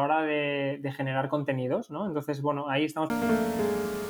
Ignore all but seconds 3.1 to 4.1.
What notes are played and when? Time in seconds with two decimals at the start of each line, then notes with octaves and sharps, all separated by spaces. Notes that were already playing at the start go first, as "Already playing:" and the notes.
Already playing: A#3 D4
3.22 A#3
3.29 A3
3.59 G#3